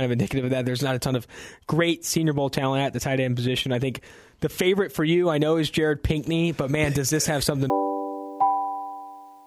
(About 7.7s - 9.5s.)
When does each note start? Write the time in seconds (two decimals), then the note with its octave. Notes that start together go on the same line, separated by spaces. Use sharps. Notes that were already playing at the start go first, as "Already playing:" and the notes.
Already playing: D4 G4 B4 D5 G5 B5
8.40 G5 B5